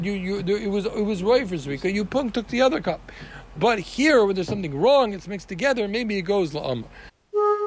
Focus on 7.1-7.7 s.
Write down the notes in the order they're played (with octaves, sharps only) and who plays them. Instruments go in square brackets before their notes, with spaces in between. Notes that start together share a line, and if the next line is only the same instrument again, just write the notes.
[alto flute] G#4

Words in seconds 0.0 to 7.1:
You you. It was it was right for zvika. You punk took the other cup, but here where there's something wrong, it's mixed together. Maybe it goes la amma.